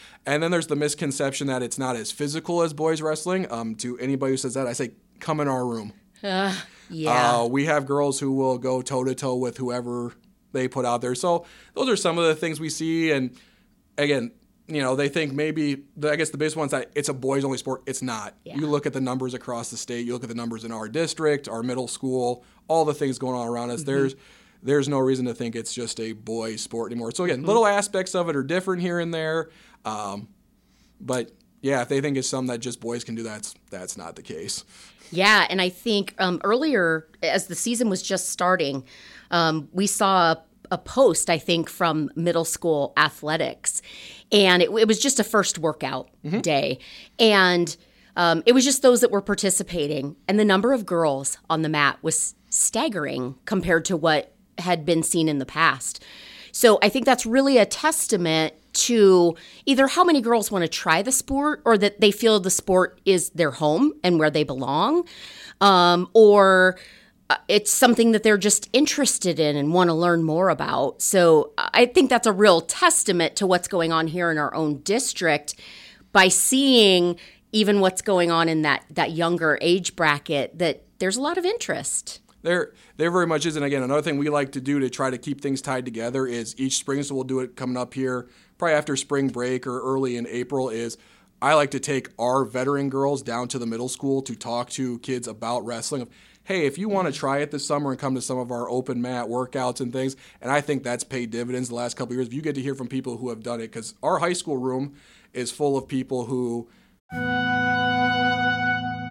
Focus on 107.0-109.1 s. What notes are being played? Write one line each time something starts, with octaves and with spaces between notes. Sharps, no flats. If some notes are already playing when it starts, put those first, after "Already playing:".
E2 A2 B3 F#5